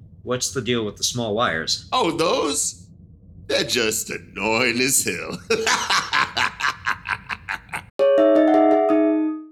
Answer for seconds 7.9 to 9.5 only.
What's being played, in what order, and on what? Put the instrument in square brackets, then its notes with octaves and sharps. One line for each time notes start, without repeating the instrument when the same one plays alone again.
[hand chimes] G#4 C#5
D#4 E5
D#4 D#5
F#5
G#4 E5
G#4 E5
D#4 D#6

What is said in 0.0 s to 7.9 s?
what's the deal with the small wires? Oh, those? They're just annoying as hell.